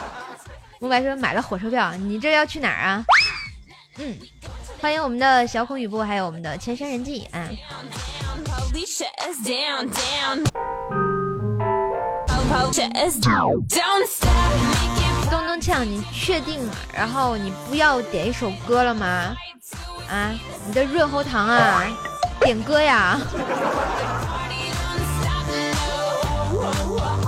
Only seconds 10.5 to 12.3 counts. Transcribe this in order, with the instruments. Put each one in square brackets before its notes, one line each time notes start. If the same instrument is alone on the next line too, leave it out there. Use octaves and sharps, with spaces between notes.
[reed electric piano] A#4 C5 G5 A#5 B5
C#3 F#3 G#3 G4 D#6 G6
A2 G#3
G4 E5 A5 B5
A#4 C5 D5 F5 A5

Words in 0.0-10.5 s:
木白说买了火车票，你这要去哪儿啊？嗯，欢迎我们的小孔雨布，还有我们的千山人迹啊。